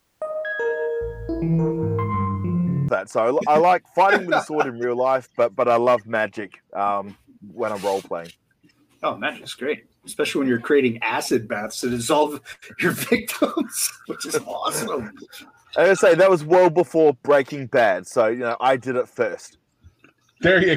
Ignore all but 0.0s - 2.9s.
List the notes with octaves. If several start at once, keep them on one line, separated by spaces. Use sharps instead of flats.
D#5
G#6
A#4
A1
E4
E3
A#4
G#2
C6
G2
F3
C#3